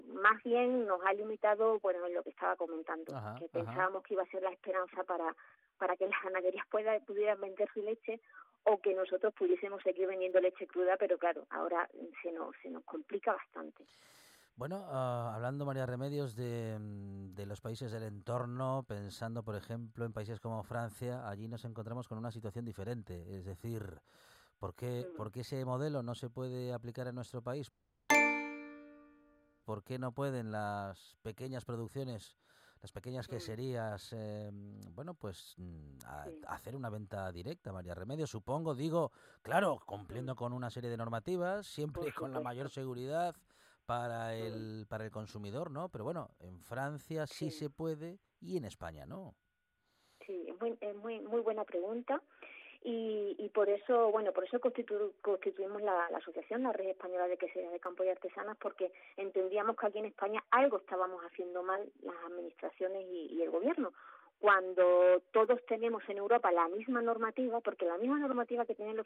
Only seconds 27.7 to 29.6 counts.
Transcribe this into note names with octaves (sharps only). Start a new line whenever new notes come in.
A#3 D4 D5 A5 C7 D7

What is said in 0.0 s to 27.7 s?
Más bien nos ha limitado, bueno, en lo que estaba comentando, Ajá, que ajá. pensábamos que iba a ser la esperanza para, para que las ganaderías pueda- pudieran vender su leche o que nosotros pudiésemos seguir vendiendo leche cruda, pero claro, ahora se nos, se nos complica bastante. Bueno, ah, hablando, María Remedios, de, mm, de los países del entorno, pensando, por ejemplo, en países como Francia, allí nos encontramos con una situación diferente. Es decir, ¿por qué, Mm. por qué ese modelo no se puede aplicar en nuestro país?